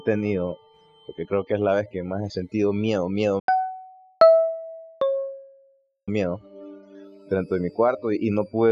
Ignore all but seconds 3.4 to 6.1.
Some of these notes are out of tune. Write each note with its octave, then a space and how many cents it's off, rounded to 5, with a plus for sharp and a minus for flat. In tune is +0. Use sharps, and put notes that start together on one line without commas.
F#5 +25
E5 -15
C#5 -35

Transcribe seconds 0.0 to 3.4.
he tenido, porque creo que es la vez que más he sentido miedo, miedo,